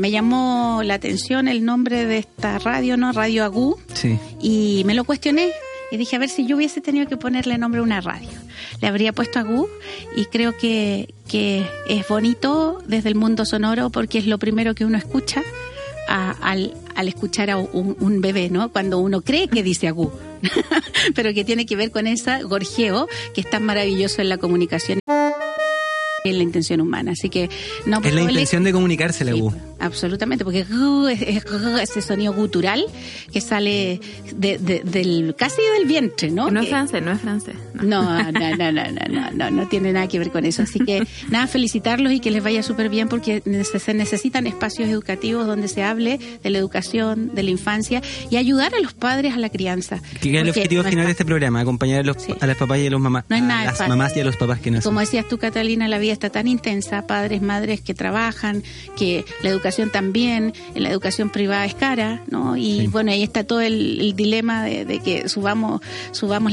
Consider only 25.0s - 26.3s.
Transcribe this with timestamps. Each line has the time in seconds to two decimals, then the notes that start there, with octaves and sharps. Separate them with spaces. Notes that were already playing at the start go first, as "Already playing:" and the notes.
25.08 D4
25.40 D#5
25.58 D#5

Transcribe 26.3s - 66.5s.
y en la intención humana. Así que no Es la le- intención de comunicarse, la Sí, U. absolutamente, porque gu es, es gu, ese sonido gutural que sale de, de- del casi del vientre, ¿no? Que no es francés, no es francés. no. no, no, no, no, no, no, no, no tiene nada que ver con eso. Así que nada, felicitarlos y que les vaya súper bien porque se necesitan espacios educativos donde se hable de la educación, de la infancia y ayudar a los padres a la crianza. Que es el objetivo no de este programa, acompañar a los, Sí. a las papás y a los mamás, No es a nada las fácil. mamás y a los papás que nacen. Como decías tú, Catalina, la vida está tan intensa, padres, madres que trabajan, que la educación también, la educación privada es cara, ¿no? Y Sí. bueno, ahí está todo el, el dilema de, de que subamos subamos